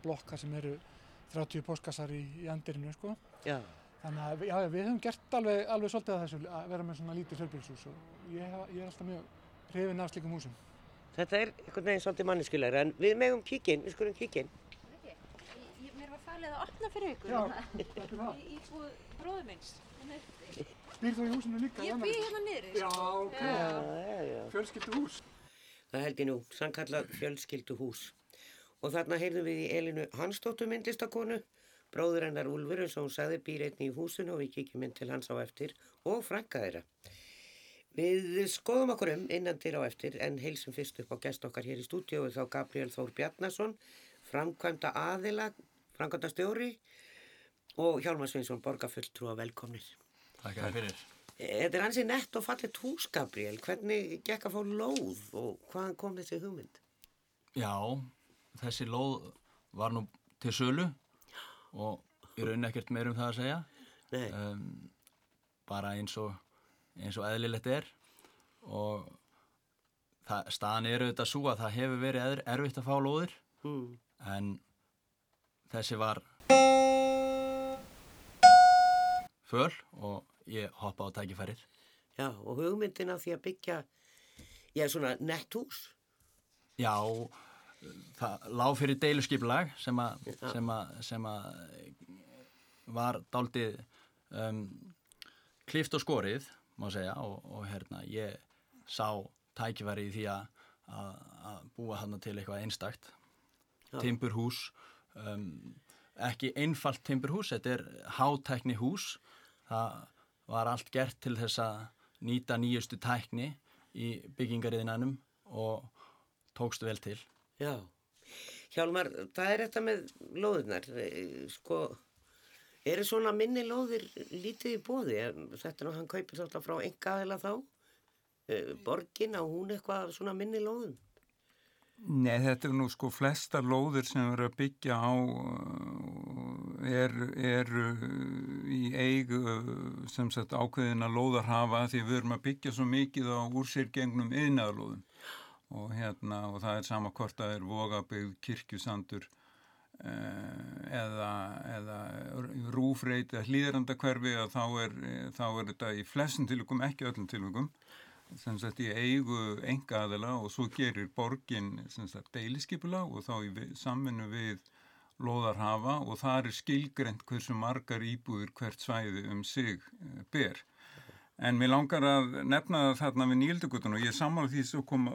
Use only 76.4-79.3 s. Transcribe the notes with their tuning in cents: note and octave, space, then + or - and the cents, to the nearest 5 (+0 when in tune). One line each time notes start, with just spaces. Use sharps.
C4 +25
F#5 -30